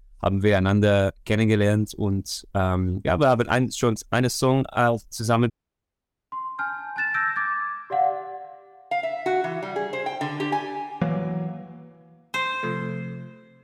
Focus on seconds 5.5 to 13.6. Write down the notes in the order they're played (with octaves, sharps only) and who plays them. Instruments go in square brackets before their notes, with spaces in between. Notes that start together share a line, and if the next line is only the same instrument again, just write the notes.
[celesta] C6
G#5 A5 F6 G6
A5 F#6 A6 E7
E6 G6 A#6 D7
D6 G#6 A6
G4 D5 F5 F#5
[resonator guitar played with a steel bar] F5
E5
F#4
E3
G3
G#4
C5
G5
D3
G4
G#5
[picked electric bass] E3 F#3 A#3
[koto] C5
[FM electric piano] C3 F3 A3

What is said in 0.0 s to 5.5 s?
haben wir einander kennengelernt und ähm, ja, wir haben ein, schon einen Song äh, zusammen